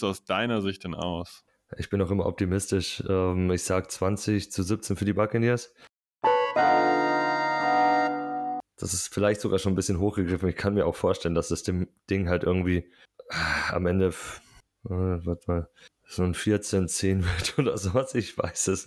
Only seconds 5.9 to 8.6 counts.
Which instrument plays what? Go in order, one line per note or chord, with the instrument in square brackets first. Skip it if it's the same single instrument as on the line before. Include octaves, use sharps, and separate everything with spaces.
[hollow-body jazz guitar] B4 A5 [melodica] C#5 B5
[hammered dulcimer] D3 F3 B3 [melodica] D#4 F5 A#5 [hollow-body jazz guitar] D#5 F#5
[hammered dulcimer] B3 D4